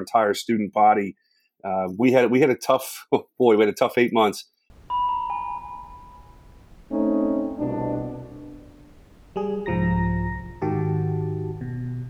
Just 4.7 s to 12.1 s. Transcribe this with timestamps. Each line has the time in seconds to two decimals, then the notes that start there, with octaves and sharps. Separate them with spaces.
4.90 B5
5.09 A#5
5.30 G#5
6.91 A3 C4 C#4 D#4
7.57 C2 B2 D4
9.36 G3 G#4
9.66 C2 G#2 F3 A#5 A#6
10.62 G#2 D#3 F#4 G4 A5
11.61 B2